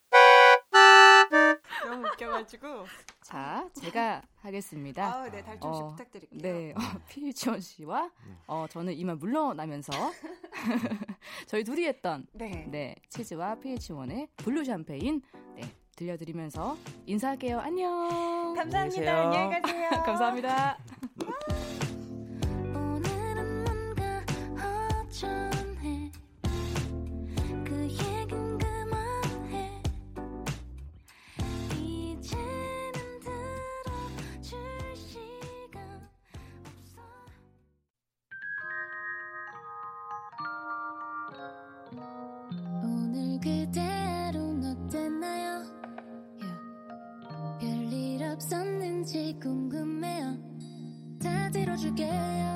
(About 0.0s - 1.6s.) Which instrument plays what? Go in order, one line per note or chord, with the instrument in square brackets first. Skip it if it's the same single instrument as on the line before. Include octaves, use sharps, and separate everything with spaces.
[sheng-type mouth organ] B4 C#5 F#5 G5 B5
G4 A5 E6 F#6
D#4 D5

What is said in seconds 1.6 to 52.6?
너무 웃겨가지고 자, 제가 하겠습니다. 아우 네 달총 씨 어, 부탁드릴게요. 네, 어, PH1 씨와 어, 저는 이만 물러나면서 저희 둘이 했던 네. 네, 치즈와 PH1의 블루 샴페인 네, 들려드리면서 인사할게요. 안녕. 감사합니다. 안녕히. 가세요. 감사합니다. 들어줄게요